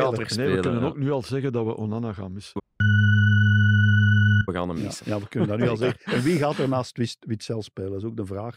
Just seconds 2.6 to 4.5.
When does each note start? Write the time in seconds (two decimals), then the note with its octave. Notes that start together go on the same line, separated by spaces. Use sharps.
2.80 G#2 F#6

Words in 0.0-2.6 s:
gaat er Nee, we kunnen ja. ook nu al zeggen dat we Onana gaan missen.